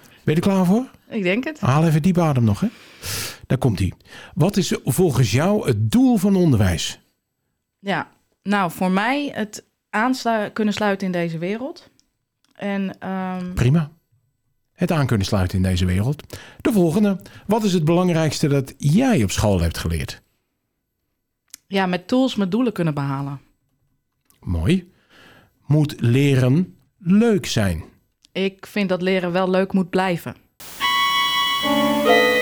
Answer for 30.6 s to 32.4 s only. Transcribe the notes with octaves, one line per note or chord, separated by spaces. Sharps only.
B5 C#6
D2 C#4 D4
A4 B4 D#5 F5 B6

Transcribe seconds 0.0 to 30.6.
Ben je er klaar voor? ik denk het. Haal even diep adem nog, hè? Daar komt hij. Wat is volgens jou het doel van onderwijs? Ja, nou voor mij het aansluiten kunnen sluiten in deze wereld. En ehm, Prima. Het aan kunnen sluiten in deze wereld. De volgende. Wat is het belangrijkste dat jij op school hebt geleerd? ja, met tools mijn doelen kunnen behalen. Mooi. Moet leren leuk zijn? Ik vind dat leren wel leuk moet blijven.